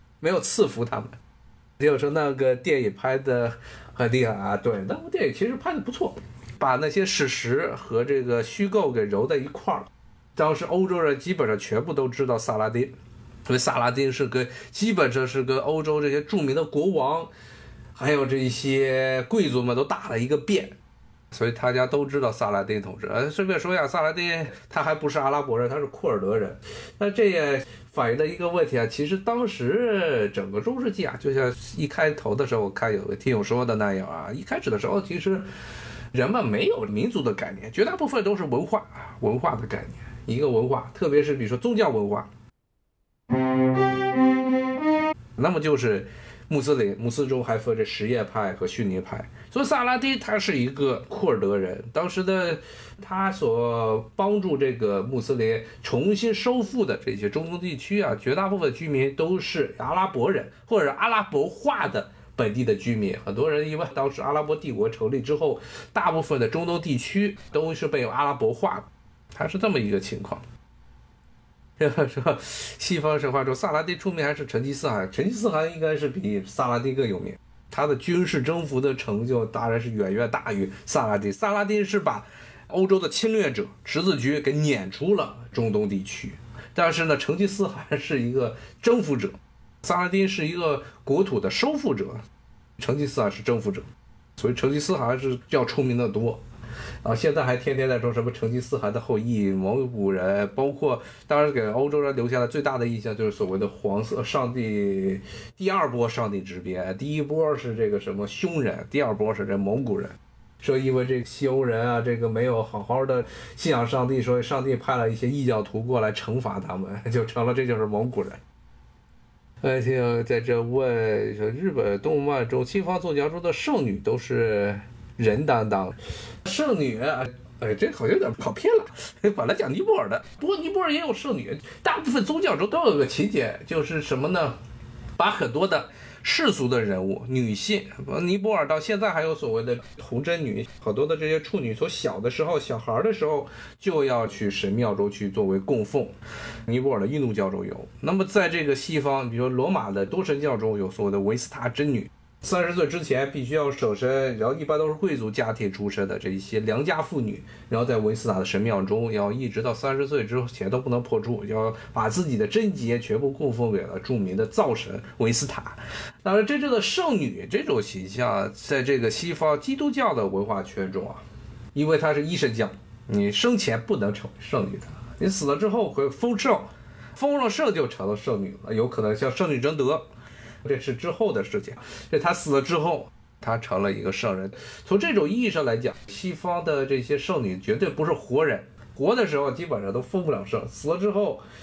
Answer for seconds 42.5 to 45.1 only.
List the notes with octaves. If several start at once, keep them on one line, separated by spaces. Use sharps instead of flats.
C3
G4
C4
C4
D#4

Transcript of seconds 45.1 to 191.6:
那么就是。穆斯林，穆斯中还分着什叶派和逊尼派，所以萨拉丁他是一个库尔德人。当时的他所帮助这个穆斯林重新收复的这些中东地区啊，绝大部分居民都是阿拉伯人或者阿拉伯化的本地的居民。很多人因为当时阿拉伯帝国成立之后，大部分的中东地区都是被阿拉伯化的，他是这么一个情况。说西方神话中萨拉丁出名还是成吉思汗？成吉思汗应该是比萨拉丁更有名，他的军事征服的成就当然是远远大于萨拉丁。萨拉丁是把欧洲的侵略者十字军给撵出了中东地区，但是呢，成吉思汗是一个征服者，萨拉丁是一个国土的收复者，成吉思汗是征服者，所以成吉思汗是要出名的多。然啊，现在还天天在说什么成吉思汗的后裔、蒙古人，包括当然给欧洲人留下的最大的印象就是所谓的黄色上帝。第二波上帝之鞭，第一波是这个什么匈人，第二波是这蒙古人。说因为这个西欧人啊，这个没有好好的信仰上帝，所以上帝派了一些异教徒过来惩罚他们， 就成了这就是蒙古人。哎，听在这问说，日本动漫中西方宗教中的圣女都是？人担当，圣女，哎，这好像有点跑偏了。本来讲尼泊尔的，不过尼泊尔也有圣女。大部分宗教中都有个情节，就是什么呢？把很多的世俗的人物，女性，尼泊尔到现在还有所谓的童贞女，好多的这些处女，从小的时候，小孩的时候就要去神庙中去作为供奉。尼泊尔的印度教中有，那么在这个西方，比如罗马的多神教中有所谓的维斯塔真女。三十岁之前必须要守身，然后一般都是贵族家庭出身的这一些良家妇女，然后在维斯塔的神庙中，要一直到三十岁之前都不能破处，要把自己的贞洁全部供奉给了著名的灶神维斯塔。当然，真正的圣女这种形象，在这个西方基督教的文化圈中啊，因为她是一神教，你生前不能成为圣女的，你死了之后会封圣，封了圣就成了圣女了，有可能像圣女贞德。这是之后的事情，这他死了之后，他成了一个圣人。从这种意义上来讲，西方的这些圣女绝对不是活人，活的时候基本上都封不了圣，死了之后，